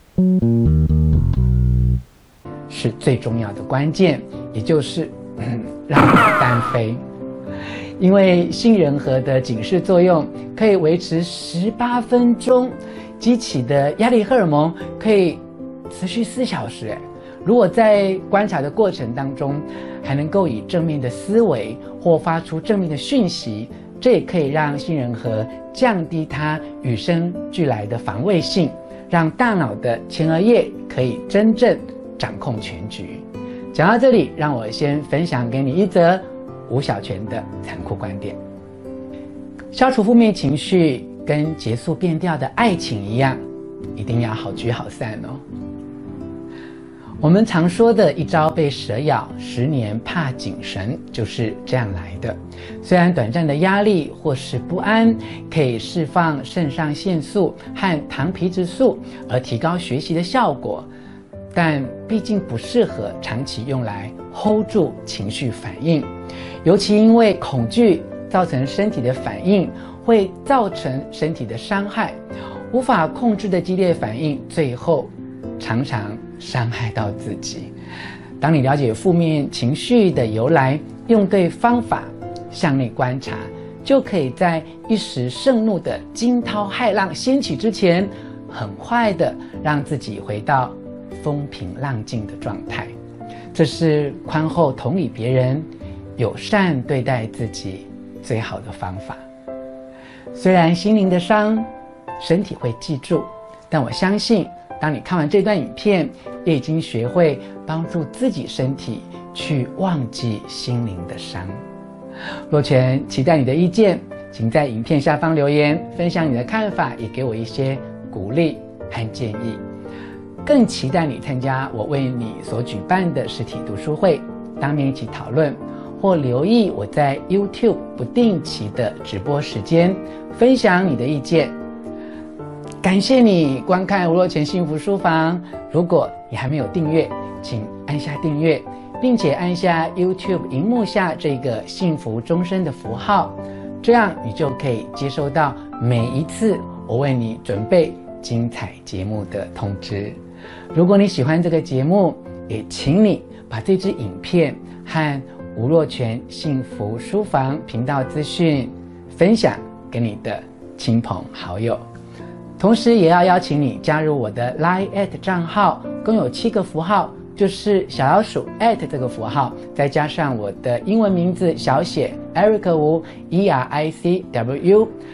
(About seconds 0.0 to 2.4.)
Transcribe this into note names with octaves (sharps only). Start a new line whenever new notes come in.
F#3
A#2
D#2
D#2
F1
B1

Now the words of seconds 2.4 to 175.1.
是最重要的关键，也就是，嗯， 让它单飞。因为杏仁核的警示作用可以维持十八分钟，激起的压力荷尔蒙可以持续四小时，哎。如果在观察的过程当中，还能够以正面的思维或发出正面的讯息，这也可以让杏仁核降低它与生俱来的防卫性，让大脑的前额叶可以真正掌控全局。讲到这里，让我先分享给你一则吴小泉的残酷观点：消除负面情绪跟结束变调的爱情一样，一定要好聚好散哦。我们常说的一朝被蛇咬，十年怕井绳，就是这样来的。虽然短暂的压力或是不安可以释放肾上腺素和糖皮质素，而提高学习的效果，但毕竟不适合长期用来 hold 住情绪反应。尤其因为恐惧造成身体的反应，会造成身体的伤害。无法控制的激烈反应，最后常常。伤害到自己。当你了解负面情绪的由来，用对方法，向内观察，就可以在一时盛怒的惊涛骇浪掀起之前，很快的让自己回到风平浪静的状态。这是宽厚同理别人、友善对待自己最好的方法。虽然心灵的伤，身体会记住，但我相信，当你看完这段影片，也已经学会帮助自己身体去忘记心灵的伤。若泉期待你的意见，请在影片下方留言，分享你的看法，也给我一些鼓励和建议。更期待你参加我为你所举办的实体读书会，当面一起讨论，或留意我在 YouTube 不定期的直播时间，分享你的意见。感谢你观看吴若权幸福书房。如果你还没有订阅，请按下订阅，并且按下 YouTube 荧幕下这个幸福终身的符号，这样你就可以接收到每一次我为你准备精彩节目的通知。如果你喜欢这个节目，也请你把这支影片和吴若权幸福书房频道资讯分享给你的亲朋好友，同时也要邀请你加入我的 Line@ 账号，共有七个符号，就是小老鼠 at 这个符号，再加上我的英文名字小写 Eric 吴 E R I C W。